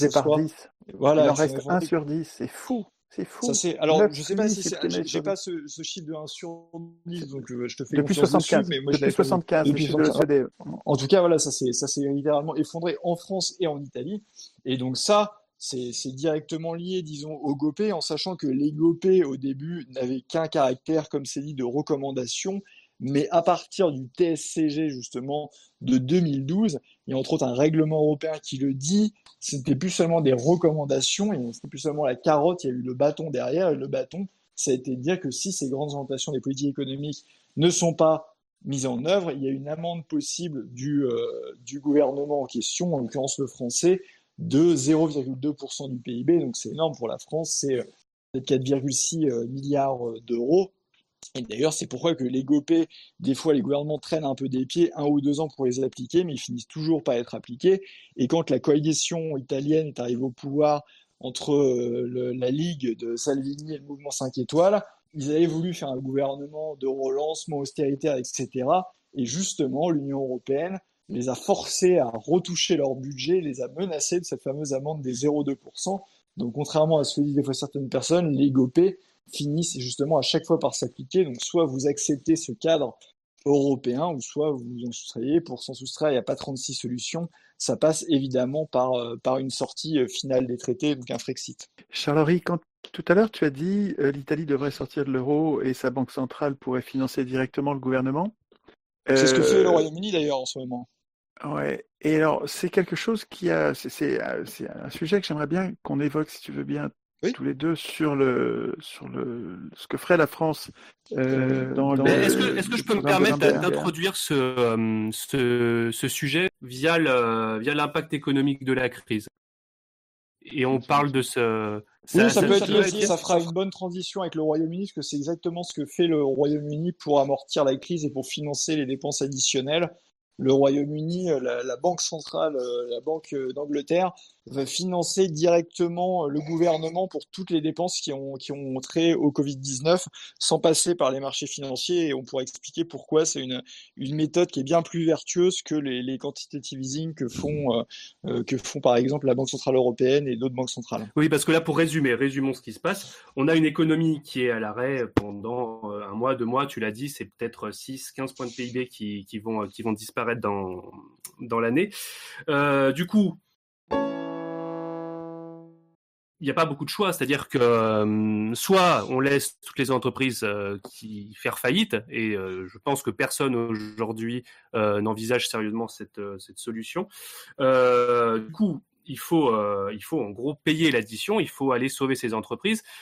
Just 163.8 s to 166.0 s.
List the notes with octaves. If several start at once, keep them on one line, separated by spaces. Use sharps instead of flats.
E3 C#4 C#5 A5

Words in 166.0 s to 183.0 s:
il n'y a pas beaucoup de choix, c'est-à-dire que euh, soit on laisse toutes les entreprises euh, qui faire faillite, et je pense que personne aujourd'hui n'envisage sérieusement cette, cette solution. du coup, il faut, il faut en gros payer l'addition, il faut aller sauver ces entreprises.